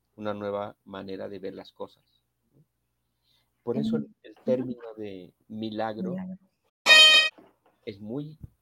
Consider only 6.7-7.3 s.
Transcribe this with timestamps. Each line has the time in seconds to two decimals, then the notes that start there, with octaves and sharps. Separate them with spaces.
6.86 D#5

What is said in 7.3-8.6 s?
es muy